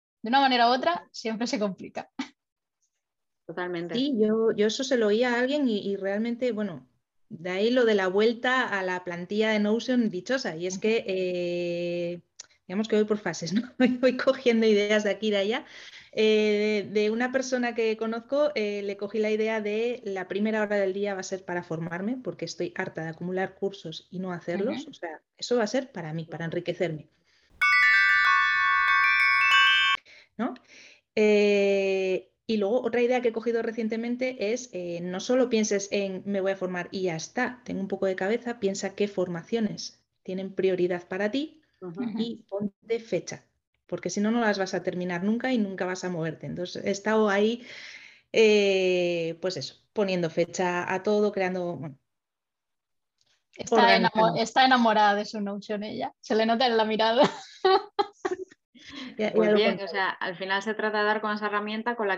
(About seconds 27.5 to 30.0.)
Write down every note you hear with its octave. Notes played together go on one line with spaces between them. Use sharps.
D6 F#6 C#7
B6
A6
G6
A6
C#6 F#6
C#6 G6 C#7
D7
C#7
E7
C#6 G6 F#7
G7